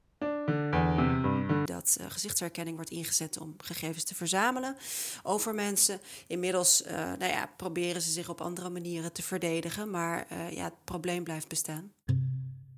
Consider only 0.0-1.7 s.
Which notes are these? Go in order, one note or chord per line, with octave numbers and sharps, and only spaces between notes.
D4
D3
E2
C3
G2
D3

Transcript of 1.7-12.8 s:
dat uh, gezichtsherkenning wordt ingezet om gegevens te verzamelen over mensen. Inmiddels uh, nou ja, proberen ze zich op andere manieren te verdedigen, maar ja, het probleem blijft bestaan.